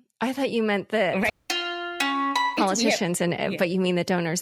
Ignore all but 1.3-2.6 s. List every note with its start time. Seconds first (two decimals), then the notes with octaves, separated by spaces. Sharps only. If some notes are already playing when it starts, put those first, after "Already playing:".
1.50 F4
2.00 C#4
2.36 B5